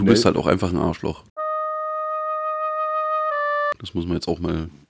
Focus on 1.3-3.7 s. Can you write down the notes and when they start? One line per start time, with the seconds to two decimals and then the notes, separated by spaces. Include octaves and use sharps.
1.38 D#5
3.31 D5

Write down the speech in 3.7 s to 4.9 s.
Das muss man jetzt auch mal.